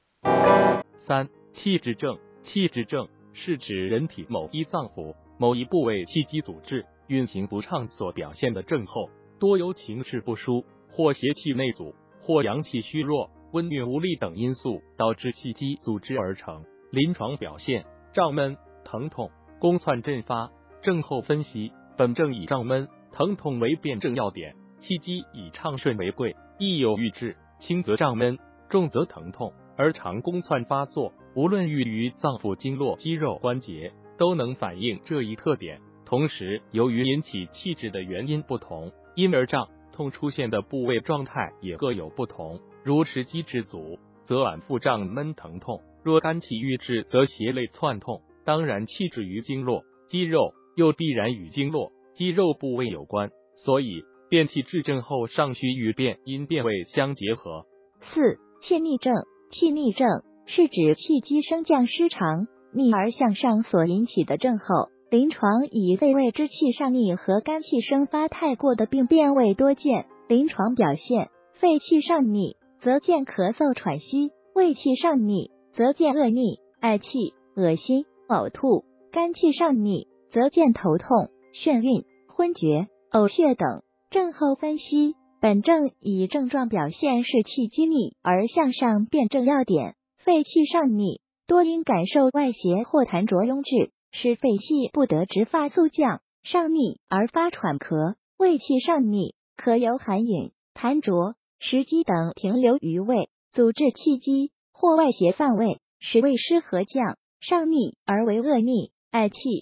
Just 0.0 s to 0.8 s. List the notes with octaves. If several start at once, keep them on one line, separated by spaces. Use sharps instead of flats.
F#2 B2 E3 G4
G3 B4 D5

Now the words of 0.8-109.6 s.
三、气滞症。气滞症是指人体某一脏腑、某一部位气机组织运行不畅所表现的症候，多由情志不舒、或邪气内阻、或阳气虚弱、温运无力等因素导致气机组织而成。临床表现。胀闷、疼痛、宫窜阵发，症候分析：本症以胀闷、疼痛为辨证要点，气机以畅顺为贵，亦有郁滞，轻则胀闷，重则疼痛，而常宫窜发作。无论郁于脏腑、经络、肌肉、关节，都能反映这一特点。同时，由于引起气滞的原因不同，因而胀痛出现的部位状态也各有不同。如食积滞阻，则脘腹胀闷疼痛。若肝气郁滞，则胁肋窜痛。当然，气滞于经络、肌肉，又必然与经络、肌肉部位有关。所以，变气滞症后，尚需与变因变位相结合。四、泄逆症。气逆症是指气机升降失常、逆而向上所引起的症候。临床以肺胃之气上逆和肝气生发太过的病变为多见。临床表现：肺气上逆，则见咳嗽喘息；胃气上逆，则见恶逆、嗳气、恶心、呕吐；肝气上逆，则见头痛、眩晕、昏厥、呕血等。症候分析：本症以症状表现是气机逆而向上辩证要点：肺气上逆，多因感受外邪或痰浊壅滞，使肺气不得直发速降；上逆而发喘咳；胃气上逆，可有寒饮、痰浊。食积等停留于胃，阻滞气机或外邪犯胃，使胃湿和降，上逆而为恶逆，嗳气、